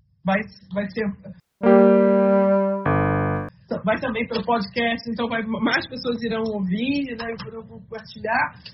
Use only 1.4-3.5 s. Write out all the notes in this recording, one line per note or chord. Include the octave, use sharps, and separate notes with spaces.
G3 A#3 G4
G1